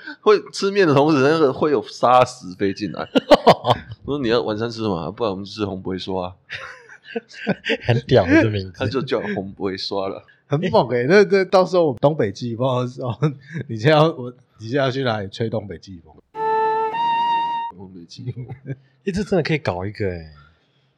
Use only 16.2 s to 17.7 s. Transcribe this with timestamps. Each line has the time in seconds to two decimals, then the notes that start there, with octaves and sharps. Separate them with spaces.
16.37 A4
16.95 A#5